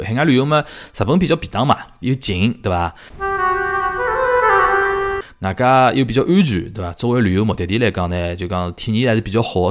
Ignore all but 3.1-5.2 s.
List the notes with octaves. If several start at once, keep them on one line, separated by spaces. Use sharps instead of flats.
G4
F#4
G4
G4
F#4
B4
A4
C5
B4
A4
G4
F#4
G4